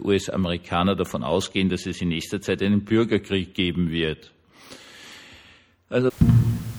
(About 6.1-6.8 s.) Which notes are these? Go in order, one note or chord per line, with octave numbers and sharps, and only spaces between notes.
A#2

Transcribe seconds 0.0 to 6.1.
US-Amerikaner davon ausgehen, dass es in nächster Zeit einen Bürgerkrieg geben wird. Also